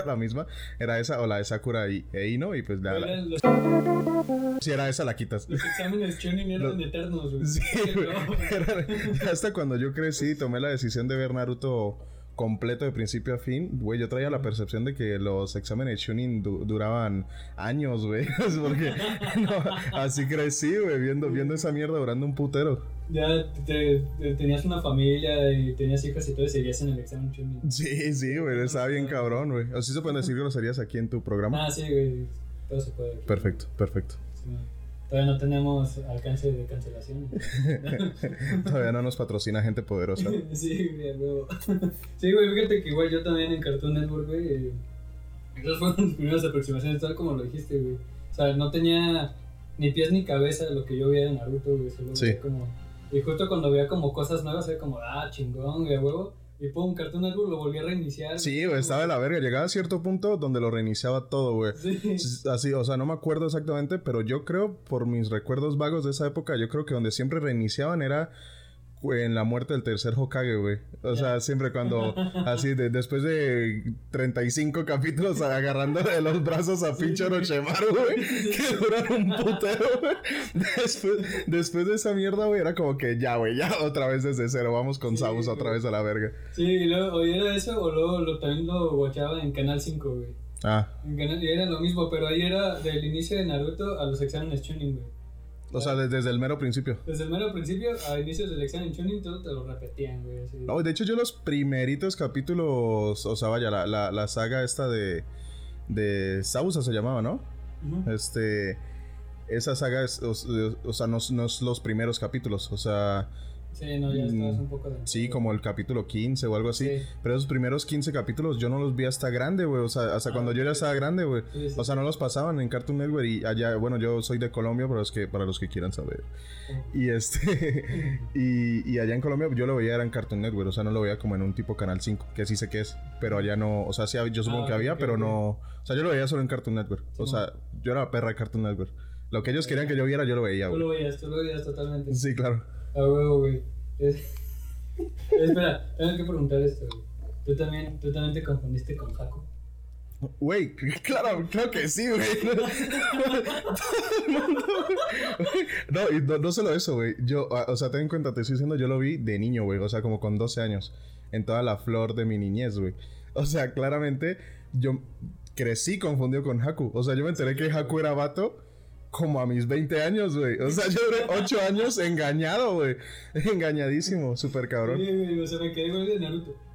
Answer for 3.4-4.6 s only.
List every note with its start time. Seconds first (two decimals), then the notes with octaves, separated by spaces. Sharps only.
3.44 D3 A3 B3 D4 A4 C5
3.65 E4
3.86 F4
4.07 E4
4.29 C4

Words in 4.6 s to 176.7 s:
si era esa la quitas. Los exámenes Chunin eran Los- eternos, güey. Sí, güey. No, Era- hasta cuando yo crecí tomé la decisión de ver Naruto completo de principio a fin, güey, yo traía la percepción de que los exámenes du- duraban años, güey. Porque no, así crecí, güey, viendo, viendo esa mierda durando un putero. Ya te- te- tenías una familia y tenías hijas y todo y seguías en el examen Chunin. Sí, sí, güey, estaba bien cabrón, güey. O sí se pueden decir groserías aquí en tu programa. Ah, sí, güey. Todo se puede. aquí. Perfecto, perfecto. Sí, Todavía no tenemos alcance de cancelación. Todavía no nos patrocina gente poderosa. sí, güey, a huevo. Sí, güey, fíjate que igual yo también en Cartoon Network, güey. eh, Esas fueron mis primeras aproximaciones, tal como lo dijiste, güey. O sea, no tenía ni pies ni cabeza lo que yo veía de Naruto, güey. Solo Sí. como. Y justo cuando veía como cosas nuevas, era como, ah, chingón, güey, huevo. Y pum, Cartoon Network lo volví a reiniciar. Sí, güey, estaba de la verga. Llegaba a cierto punto donde lo reiniciaba todo, güey. Sí. Así, o sea, no me acuerdo exactamente, pero yo creo, por mis recuerdos vagos de esa época, yo creo que donde siempre reiniciaban era en la muerte del tercer Hokage, güey. O sea, siempre cuando, así, de- después de 35 capítulos agarrando de los brazos a pinche Orochimaru, güey, que duraron un putero, güey. Después, después de esa mierda, güey, era como que ya, güey, ya otra vez desde cero, vamos con Sí, Sabus otra vez a la verga. Sí, y luego, o era eso, o luego lo, también lo watchaba en Canal 5, güey. Ah, En Canal- Y era lo mismo, pero ahí era del inicio de Naruto a los exámenes Chunin, güey. O sea, desde, desde el mero principio. Desde el mero principio a inicios del examen Chunin, todo te lo repetían, güey. así. No, de hecho yo los primeritos capítulos, o sea, vaya, la, la, la saga esta de, de Sausa se llamaba, ¿no? Este, esa saga es, o, o sea, no, no es los primeros capítulos, o sea, Sí, no, ya estabas Mm, un poco de. sí, como el capítulo 15 o algo así, Sí. pero esos primeros 15 capítulos yo no los vi hasta grande, güey, o sea, hasta Ah, cuando yo ya estaba grande, güey. Sí, O sea, no los pasaban en Cartoon Network y allá, bueno, yo soy de Colombia, pero es que para los que quieran saber. Y este, y, y allá en Colombia yo lo veía era en Cartoon Network, o sea, no lo veía como en un tipo Canal 5, que sí sé que es, pero allá no, o sea, sí, yo supongo Ah, que había, pero no, o sea, yo lo veía solo en Cartoon Network, o sea, yo era perra de Cartoon Network. Lo que ellos querían que yo viera, yo lo veía, Tú lo güey. veías, tú lo veías totalmente. Sí, claro. A huevo, güey. Es- Espera, tengo que preguntar esto, güey. ¿Tú también, ¿Tú también te confundiste con Jaco? Güey, claro, claro que sí, güey. no, y no, no solo eso, güey. Yo, ah, o sea, ten en cuenta, te estoy diciendo, yo lo vi de niño, güey. O sea, como con 12 años. En toda la flor de mi niñez, güey. O sea, claramente, yo crecí confundido con Haku. O sea, yo me enteré que Haku era vato como a mis 20 años, güey. O sea, yo duré 8 años engañado, güey. Engañadísimo, súper cabrón. Sí, güey, o sea, me quedé con el de Naruto.